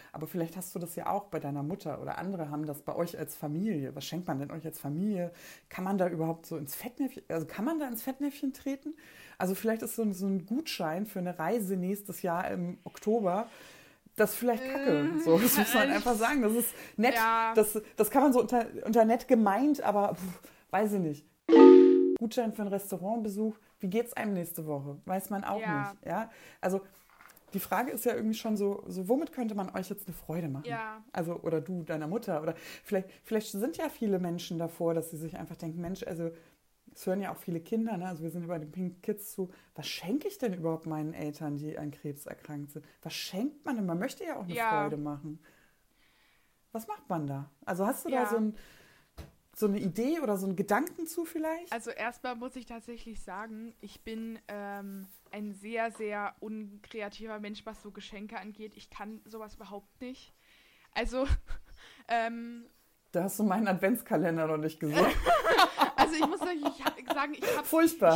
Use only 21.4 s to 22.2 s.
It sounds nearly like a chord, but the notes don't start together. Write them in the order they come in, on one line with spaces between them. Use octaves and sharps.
E4 A#4 C#4 F#4